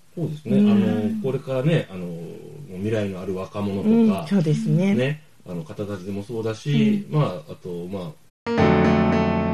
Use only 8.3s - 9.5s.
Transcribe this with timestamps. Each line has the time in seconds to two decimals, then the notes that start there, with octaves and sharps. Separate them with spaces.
8.46 A#3
8.58 F2 D3 F#3 A3
8.85 A3
9.12 A3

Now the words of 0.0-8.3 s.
そうですね、うん。あのこれからねあの未来のある若者うんとか、、そうですね。ね、あの方たちでもそうだし、まああとまあ